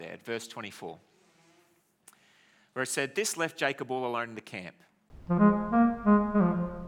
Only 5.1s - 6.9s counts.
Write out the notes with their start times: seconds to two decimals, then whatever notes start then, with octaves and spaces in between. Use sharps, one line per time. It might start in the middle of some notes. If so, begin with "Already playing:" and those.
5.30 F3
5.39 G#3
5.72 A#3
6.06 G#3
6.34 G#3
6.41 F3